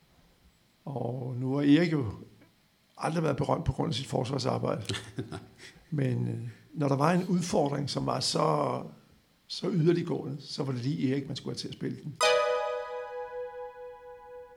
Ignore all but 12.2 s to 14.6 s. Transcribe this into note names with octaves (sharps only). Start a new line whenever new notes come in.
B4 D5 D#5 G#5 D#6